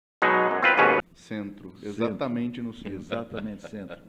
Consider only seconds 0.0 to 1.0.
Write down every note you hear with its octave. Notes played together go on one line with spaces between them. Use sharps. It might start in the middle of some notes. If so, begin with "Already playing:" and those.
B2 F#3 G#3 D#4
F#2
C4 F4 B4
D#2 G#2 B2 C#4 B4